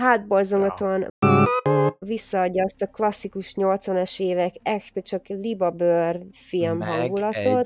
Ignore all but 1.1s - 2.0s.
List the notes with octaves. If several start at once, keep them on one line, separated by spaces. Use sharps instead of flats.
G#2 C#3 G3 F#4 D6 E6
B4 D#6
D3 G#4 C5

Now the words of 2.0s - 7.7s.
visszaadja azt a klasszikus 80-as évek echte csak libabőr film Meg hangulatot.